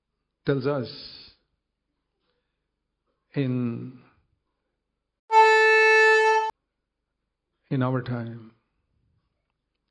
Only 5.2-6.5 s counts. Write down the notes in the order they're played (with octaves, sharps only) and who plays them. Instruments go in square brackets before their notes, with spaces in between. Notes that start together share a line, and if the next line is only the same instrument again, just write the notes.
[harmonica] A4